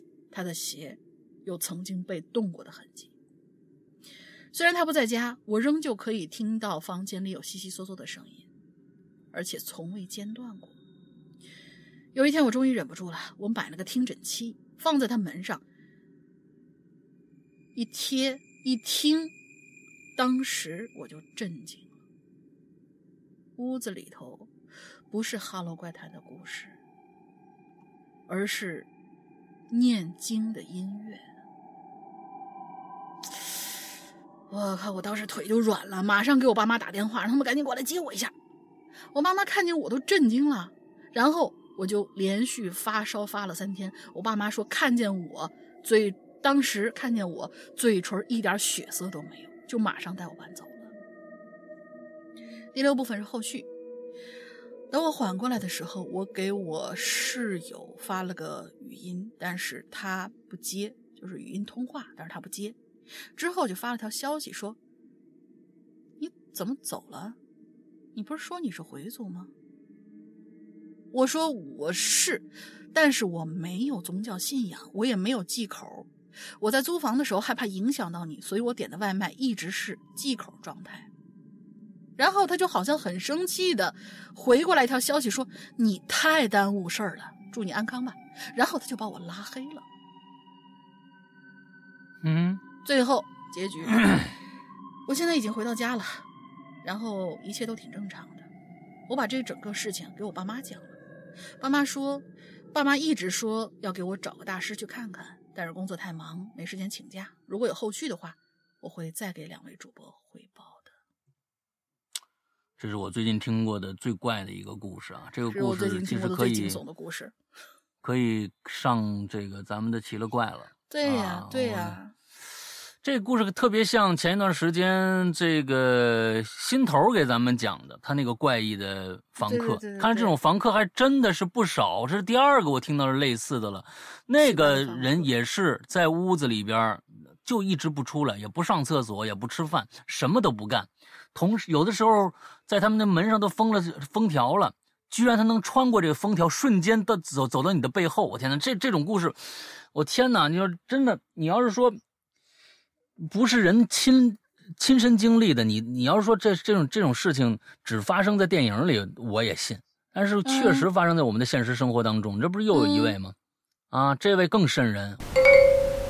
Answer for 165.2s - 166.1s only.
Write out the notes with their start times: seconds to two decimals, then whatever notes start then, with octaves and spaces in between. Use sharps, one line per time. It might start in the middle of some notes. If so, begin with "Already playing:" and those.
165.36 C5
165.45 C#5
165.53 C5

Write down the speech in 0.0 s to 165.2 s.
他的鞋有曾经被动过的痕迹。虽然他不在家，我仍旧可以听到房间里有悉悉嗦嗦的声音，而且从未间断过。有一天，我终于忍不住了，我买了个听诊器，放在他门上。一贴一听，当时我就震惊了。屋子里头不是《哈喽怪谈》的故事，而是念经的音乐。我靠！我当时腿就软了，马上给我爸妈打电话，让他们赶紧过来接我一下。我妈妈看见我都震惊了，然后我就连续发烧发了三天。我爸妈说看见我最。当时看见我嘴唇一点血色都没有，就马上带我搬走了。第六部分是后续。等我缓过来的时候，我给我室友发了个语音，但是他不接，就是语音通话，但是他不接。之后就发了条消息说：“你怎么走了？你不是说你是回族吗？”我说我是，但是我没有宗教信仰，我也没有忌口。我在租房的时候害怕影响到你，所以我点的外卖一直是忌口状态。然后他就好像很生气的回过来一条消息说：“你太耽误事儿了，祝你安康吧。”然后他就把我拉黑了。嗯，最后结局，我现在已经回到家了，然后一切都挺正常的。我把这整个事情给我爸妈讲了，爸妈说，爸妈一直说要给我找个大师去看看，但是工作太忙，没时间请假。如果有后续的话，我会再给两位主播汇报的。这是我最近听过的最怪的一个故事啊！这个故事其实可以惊悚的故事。可以上这个咱们的奇了怪了。对呀、啊对呀、这个故事特别像前一段时间这个新头给咱们讲的，他那个怪异的房客。看来这种房客还真的是不少，这是第二个我听到是类似的了。那个人也是在屋子里边就一直不出来，也不上厕所，也不吃饭，什么都不干。同时，有的时候在他们的门上都封了封条了。居然他能穿过这个封条，瞬间的走走到你的背后！我天哪，这这种故事，我天哪！你要真的，你要是说不是人亲亲身经历的，你你要是说这这种这种事情只发生在电影里，我也信。但是确实发生在我们的现实生活当中，这不是又有一位吗？啊，这位更瘆人！